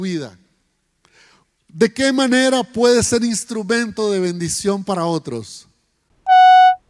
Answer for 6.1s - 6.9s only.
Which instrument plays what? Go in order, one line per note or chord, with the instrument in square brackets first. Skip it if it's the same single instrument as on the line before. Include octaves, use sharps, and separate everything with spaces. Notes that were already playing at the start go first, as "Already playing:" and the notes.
[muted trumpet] F#5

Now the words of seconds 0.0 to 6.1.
vida? ¿De qué manera puedes ser instrumento de bendición para otros?